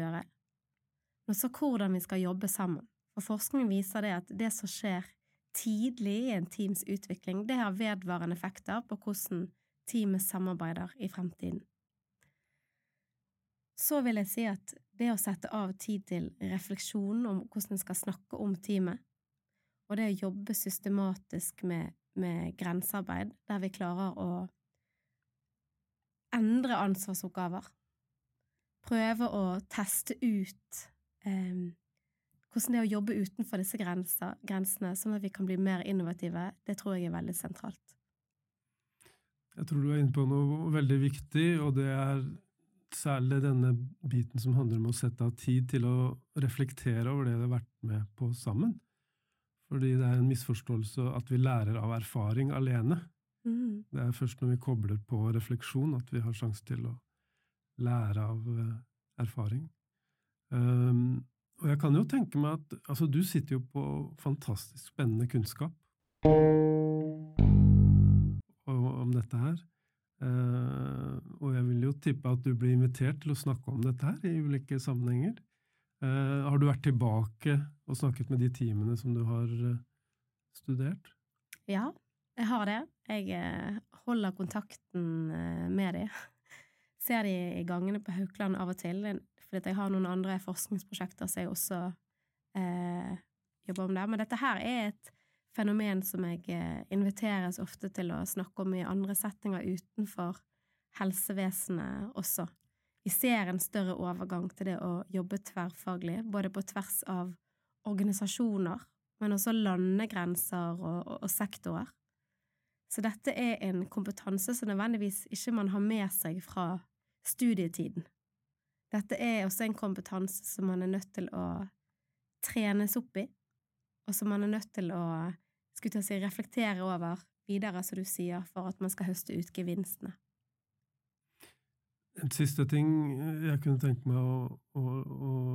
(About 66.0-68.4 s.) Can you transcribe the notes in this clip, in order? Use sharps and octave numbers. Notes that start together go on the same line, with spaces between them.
D#3
G1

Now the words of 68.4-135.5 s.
om, dette her. Uh, og jeg vil jo tippe at du blir invitert til å snakke om dette her i ulike sammenhenger. Uh, har du vært tilbake og snakket med de teamene som du har studert? Ja, jeg har det. Jeg holder kontakten med de. Ser de i gangene på Haukeland av og til, fordi jeg har noen andre forskningsprosjekter som jeg også jobber om det. Men dette her er et fenomen som jeg eh, inviteres ofte til å snakke om i andre settinger utenfor helsevesenet også. Vi ser en større overgang til det å jobbe tverrfaglig, både på tvers av organisasjoner, men også landegrenser og, og, og sektorer. Så dette er en kompetanse som nødvendigvis ikke man har med seg fra studietiden. Dette er også en kompetanse som man er nødt til å trenes opp i, og som man er nødt til å skulle si, reflektere over videre, som du sier, for at man skal høste ut gevinstene. En siste ting jeg kunne tenke meg å, å, å